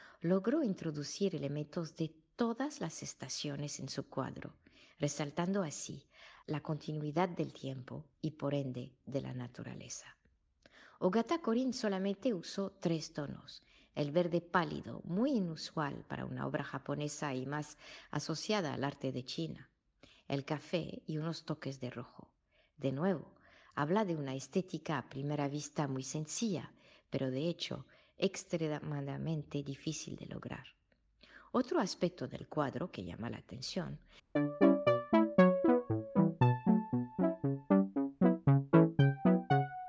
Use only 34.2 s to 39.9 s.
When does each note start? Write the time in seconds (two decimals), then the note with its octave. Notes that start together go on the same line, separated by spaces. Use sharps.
34.35 D3 D5
34.61 G3 C#4 E4 D5
34.87 B2 D5
35.13 A3 E4
35.38 F#3 C#5
35.64 B3 E4
35.90 A2
36.15 E3 G3 B3
36.41 B2 A5
36.66 F#3 A3
36.93 B2
37.19 F#3 C#4 E4
37.44 C#3
37.70 G3 D4
37.96 C#3
38.21 F#3 B3 E4
38.47 C#3
38.73 E3 A3 C#4 E4
38.99 C#3 G5
39.25 F#3 B3 E4
39.50 C#3 F#5